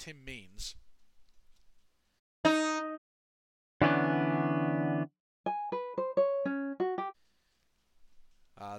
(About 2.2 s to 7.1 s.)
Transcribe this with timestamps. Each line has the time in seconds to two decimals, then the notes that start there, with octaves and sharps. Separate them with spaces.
2.45 D#4
3.82 D3 E3 B3 C#4 D4
5.46 G#5
5.72 B4
5.98 C5
6.17 C#5
6.45 C#4
6.80 F#4
6.98 G4